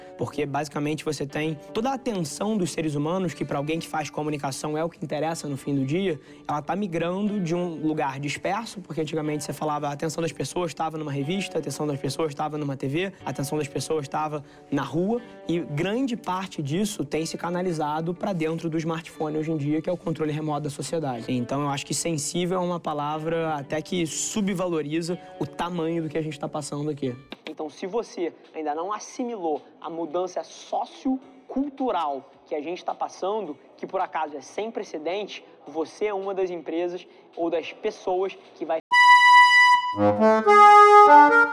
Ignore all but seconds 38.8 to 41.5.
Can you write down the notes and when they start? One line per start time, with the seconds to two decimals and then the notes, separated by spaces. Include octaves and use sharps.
38.92 B5
39.95 G#2
40.19 A3
40.46 G#4
41.07 D4
41.30 A#4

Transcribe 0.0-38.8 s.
Porque, basicamente, você tem toda a atenção dos seres humanos, que para alguém que faz comunicação é o que interessa no fim do dia, ela está migrando de um lugar disperso, porque antigamente você falava a atenção das pessoas estava numa revista, a atenção das pessoas estava numa TV, a atenção das pessoas estava na rua, e grande parte disso tem se canalizado para dentro do smartphone hoje em dia, que é o controle remoto da sociedade. Então, eu acho que sensível é uma palavra até que subvaloriza o tamanho do que a gente está passando aqui. Então, se você ainda não assimilou a mudança sociocultural que a gente está passando, que por acaso é sem precedente, você é uma das empresas ou das pessoas que vai